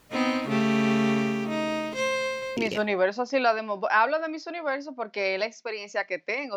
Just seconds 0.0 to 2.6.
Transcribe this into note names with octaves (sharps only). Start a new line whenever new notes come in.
B3 C4 D#4
C#3 A3 G4
D#4
C5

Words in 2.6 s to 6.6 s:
No, y mis universos sí lo demo. Hablo de mis universos porque es la experiencia que tengo.